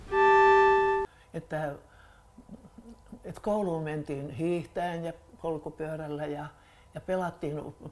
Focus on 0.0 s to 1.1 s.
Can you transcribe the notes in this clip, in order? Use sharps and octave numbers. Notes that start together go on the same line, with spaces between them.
G4 A5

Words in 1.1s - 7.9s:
Että, että kouluun mentiin hiihtäen ja polkupyörällä ja, ja pelattiin,